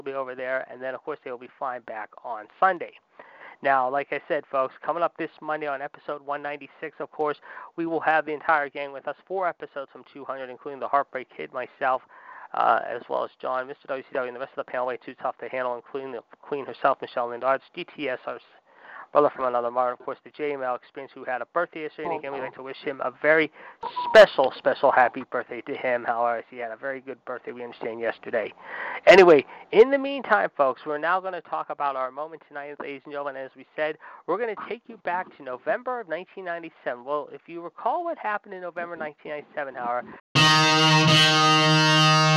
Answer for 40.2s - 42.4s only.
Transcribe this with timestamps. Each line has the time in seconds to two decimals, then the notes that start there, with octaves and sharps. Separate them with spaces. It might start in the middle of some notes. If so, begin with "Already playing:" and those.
40.36 D#3
41.08 D#3